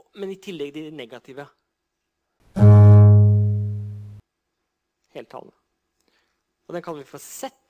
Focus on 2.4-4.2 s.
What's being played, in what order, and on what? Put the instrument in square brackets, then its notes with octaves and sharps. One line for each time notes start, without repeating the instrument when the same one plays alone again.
[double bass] G#2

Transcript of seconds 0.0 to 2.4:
men i tillegg de negative